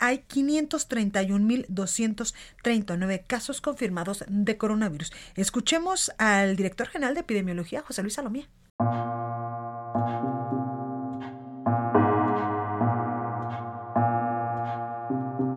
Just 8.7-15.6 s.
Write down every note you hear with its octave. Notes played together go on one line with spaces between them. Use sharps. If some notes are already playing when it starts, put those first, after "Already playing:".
A#2
A#2
C3
C3
A#2
G#2
A#2
A#2
C3
C3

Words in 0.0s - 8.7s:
hay 531.239 casos confirmados de coronavirus. Escuchemos al director general de epidemiología, José Luis Salomía.